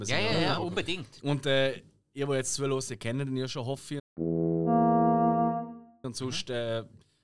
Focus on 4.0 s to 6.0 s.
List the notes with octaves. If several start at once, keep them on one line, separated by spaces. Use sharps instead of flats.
E2
A#3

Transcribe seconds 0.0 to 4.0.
Wir Ja, ja, ja, da. unbedingt. Und äh, ihr, die jetzt zuhören, ihr kennt den ja schon, hoffe ich.